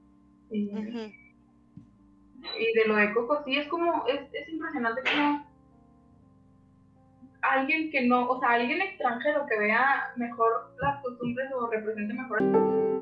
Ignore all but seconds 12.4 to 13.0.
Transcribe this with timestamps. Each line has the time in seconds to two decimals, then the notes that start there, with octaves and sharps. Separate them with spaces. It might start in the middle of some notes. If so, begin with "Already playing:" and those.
Already playing: D#3 G3 C4 G4
12.54 A4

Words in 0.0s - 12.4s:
Y, y de lo de Coco, sí, es como, es, es impresionante como alguien que no, o sea, alguien extranjero que vea mejor las costumbres o represente mejor